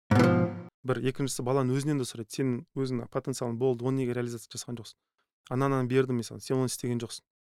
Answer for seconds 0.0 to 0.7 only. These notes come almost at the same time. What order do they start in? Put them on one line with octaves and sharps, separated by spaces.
G#2 B2 E3 F3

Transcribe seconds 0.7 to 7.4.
бір екіншісі баланың өзінен де сұрайды. Сен өзің потенциалың болды оны неге реализация жасаған жоқсың? Ананы бердім саған сен оны істеген жоқсың.